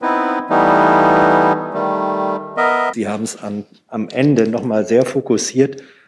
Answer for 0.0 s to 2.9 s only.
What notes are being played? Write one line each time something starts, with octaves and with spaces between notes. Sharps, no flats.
B3 C4 D#4 E4 B4
E3 G3 A3 B3 D#4
D#3 G3 A3
B3 A#4 D#5 E5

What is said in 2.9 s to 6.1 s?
Sie haben es am, am Ende nochmal sehr fokussiert